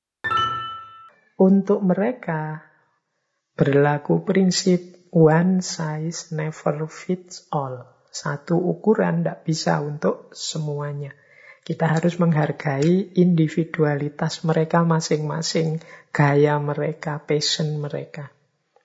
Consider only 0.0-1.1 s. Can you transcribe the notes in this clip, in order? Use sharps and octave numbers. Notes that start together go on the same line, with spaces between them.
A6
E6
F#7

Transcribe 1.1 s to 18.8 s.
untuk mereka berlaku prinsip one size never fits all. Satu ukuran tidak bisa untuk semuanya. Kita harus menghargai individualitas mereka masing-masing, gaya mereka, passion mereka.